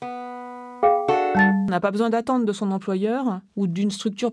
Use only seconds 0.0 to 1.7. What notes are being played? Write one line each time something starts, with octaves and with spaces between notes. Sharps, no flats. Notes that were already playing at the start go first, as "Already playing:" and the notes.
B3
G#4 F5 G5
D4 F#4 A4
G3 A5 A6